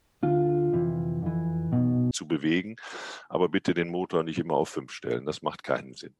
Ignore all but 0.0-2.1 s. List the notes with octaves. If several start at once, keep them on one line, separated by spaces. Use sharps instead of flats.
D2 D3 F4
F2 C3 E3
F2 E3
B1 B2